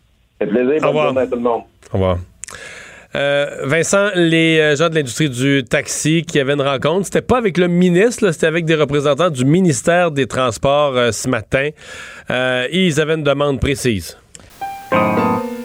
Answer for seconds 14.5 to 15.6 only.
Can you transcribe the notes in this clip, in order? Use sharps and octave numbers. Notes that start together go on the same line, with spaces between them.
G5
F#2 A2 D#3 C5 D#6
A#3 B3 A5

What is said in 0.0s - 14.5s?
Ça fait plaisir. Au revoir. à tout le monde. Au revoir. Euh, Vincent, les euh, gens de l'industrie du taxi qui avaient une rencontre, c'était pas avec le ministre, c'était avec des représentants du ministère des Transports euh, ce matin. ils avaient une demande précise.